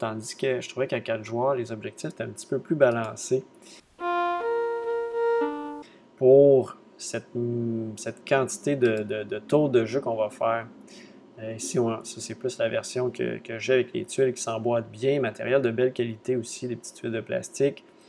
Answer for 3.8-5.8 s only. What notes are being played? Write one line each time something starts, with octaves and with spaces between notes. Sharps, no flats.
F4
A#4
A#4
A#4
D4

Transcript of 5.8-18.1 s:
pour cette, quantité de, de tours de jeu qu'on va faire. Euh, ici, ça c'est plus la version que, j'ai avec les tuiles qui s'emboîtent bien, matériel de belle qualité aussi, des petites tuiles de plastique